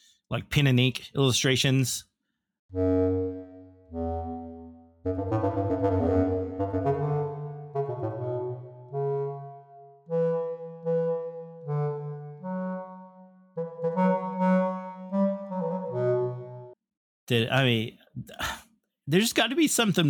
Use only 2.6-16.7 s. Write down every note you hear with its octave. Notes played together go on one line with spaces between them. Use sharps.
F#2
E2
F#2
G2
A2
G2
G2
F#2
G2
F#2
E2
F#2
G2
F#2
C#3
D3
C#3
B2
A2
B2
C#3
E3
E3
D3
F#3
E3
E3
F#3
F#3
G3
F#3
E3
F#3
B2